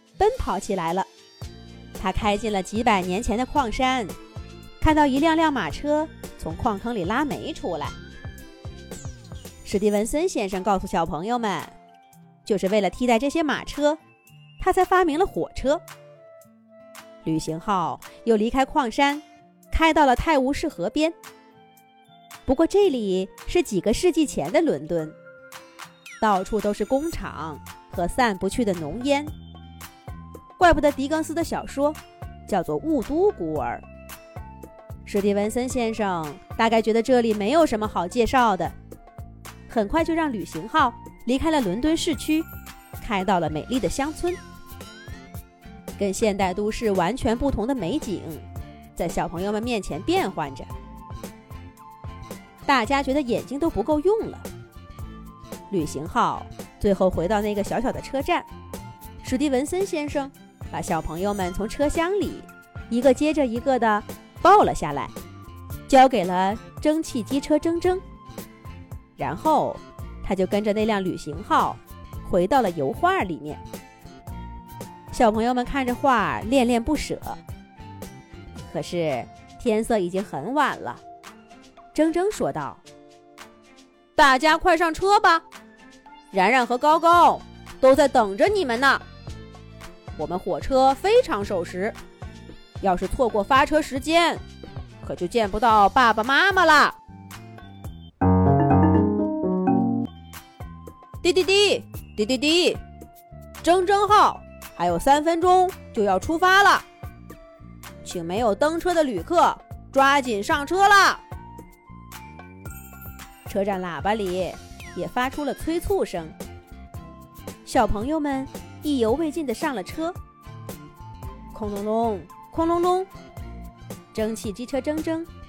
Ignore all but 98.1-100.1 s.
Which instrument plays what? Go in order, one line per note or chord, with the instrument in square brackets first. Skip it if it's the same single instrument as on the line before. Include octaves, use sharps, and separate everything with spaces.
[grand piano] F#2 [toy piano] C#4
[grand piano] C#3
[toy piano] D#4
[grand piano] F#2 [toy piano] C#4
[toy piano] D#4
[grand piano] G#3 [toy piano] D#4
[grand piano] D#4
F#3
[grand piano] A#2 [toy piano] C#4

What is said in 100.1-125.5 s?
滴滴滴滴滴滴，铮铮号还有三分钟就要出发了，请没有登车的旅客抓紧上车啦！车站喇叭里也发出了催促声。小朋友们意犹未尽地上了车。轰隆隆，轰隆隆，蒸汽机车铮铮